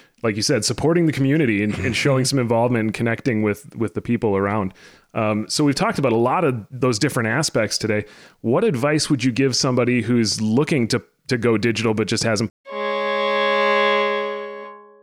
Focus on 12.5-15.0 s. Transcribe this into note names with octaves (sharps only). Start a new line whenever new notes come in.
G#3 C#5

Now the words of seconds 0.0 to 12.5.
like you said, supporting the community and, and showing some involvement and connecting with with the people around. Um, so we've talked about a lot of those different aspects today. What advice would you give somebody who's looking to to go digital but just hasn't